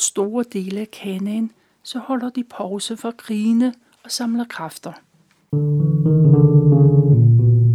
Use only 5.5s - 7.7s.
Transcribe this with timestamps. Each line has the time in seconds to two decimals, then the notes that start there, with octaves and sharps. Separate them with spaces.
5.53 D3
5.80 E3
6.06 D#3
6.25 C#3
6.33 D3
6.72 C#3
7.13 A#2
7.39 B2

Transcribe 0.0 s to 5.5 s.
store dele af Kanaan, så holder de pause for krigene og samler kræfter.